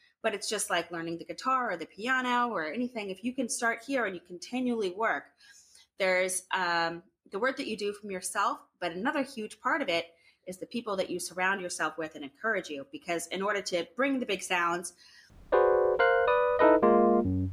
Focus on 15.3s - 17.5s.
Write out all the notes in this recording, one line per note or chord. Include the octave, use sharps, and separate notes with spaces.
F#4 G#4 B4 C5 D5
A#4 C5 F5 F#6
B4 D5 D#6
D#4 E4 A4 B4 D#5
G#3 A#3 F4
F#2